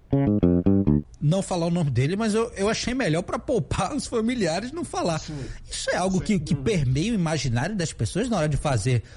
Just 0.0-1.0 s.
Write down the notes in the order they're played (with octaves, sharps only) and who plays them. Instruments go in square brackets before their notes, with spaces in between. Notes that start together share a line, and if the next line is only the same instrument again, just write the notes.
[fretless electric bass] C#3
G#2
F2
G2
D2